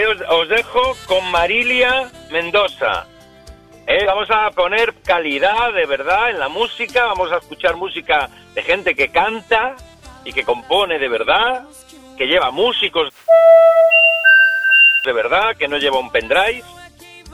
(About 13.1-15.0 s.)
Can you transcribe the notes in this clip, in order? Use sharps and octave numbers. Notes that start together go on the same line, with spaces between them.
E5
F7
G6
F7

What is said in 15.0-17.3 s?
de verdad, que no lleva un pendrive.